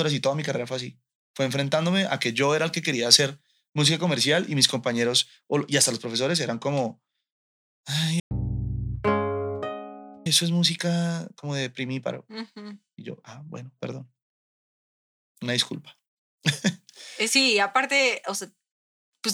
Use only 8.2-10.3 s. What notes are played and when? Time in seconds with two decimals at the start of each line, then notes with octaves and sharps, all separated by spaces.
8.31 B1 G2 B2
9.04 G2 G#3 C#4 G#4 F5
9.63 D#5 F#5